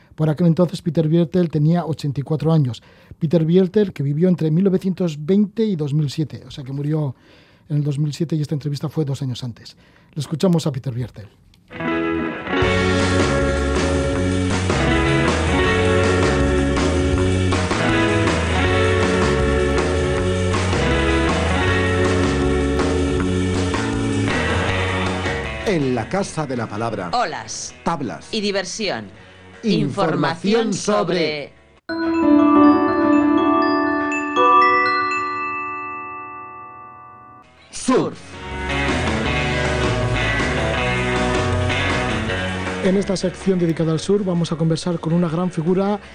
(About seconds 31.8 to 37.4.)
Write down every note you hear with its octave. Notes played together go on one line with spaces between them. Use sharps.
E4 F#6
E4
E7
D4
E4 D6
D4 F#4
A6
D4
E4 F#6
D4
E7
E4
D4 F#4 D6
A6
F#6
E7
F#4 B4 D6
B6
F#6
E7